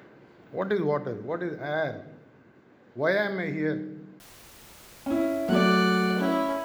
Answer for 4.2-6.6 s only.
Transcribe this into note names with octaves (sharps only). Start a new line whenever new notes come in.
C#4 E4
F#3 A3 D5 F#5
C#4 E4